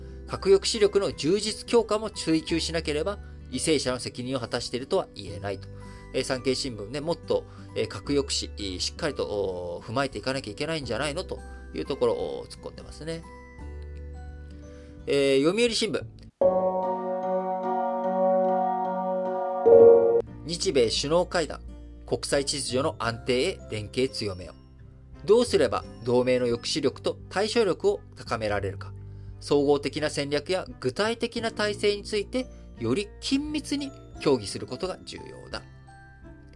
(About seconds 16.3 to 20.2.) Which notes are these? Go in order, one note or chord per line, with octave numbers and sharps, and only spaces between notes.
F#3 C#5
A#3 F#4
F#3
A#3 F#4
F#3
A#3 F#4
F#3
A#3 F#4
A#2 A#4
C#5
A#4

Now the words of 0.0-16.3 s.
核抑止力の充実強化も追求しなければ、為政者の責任を果たしているとは言えないと。え産経新聞ね、もっと、え核抑止、しっかりと踏まえていかなきゃいけないんじゃないの？というところを突っ込んでますね。えー、読売新聞、